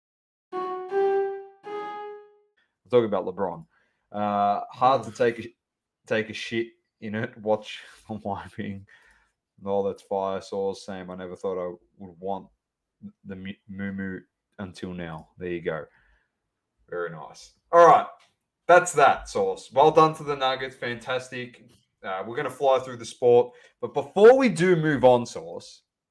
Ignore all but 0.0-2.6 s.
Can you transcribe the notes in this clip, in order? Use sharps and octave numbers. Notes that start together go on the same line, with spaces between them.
F#4
G4
G#4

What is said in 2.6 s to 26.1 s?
I'm talking about LeBron. Uh, hard to take a, take a shit in it. Watch the wiping. No, that's fire sauce. Same. I never thought I would want the Moo Moo until now. There you go. Very nice. All right. That's that, Sauce. Well done to the Nuggets. Fantastic. Uh, we're going to fly through the sport. But before we do move on, Sauce,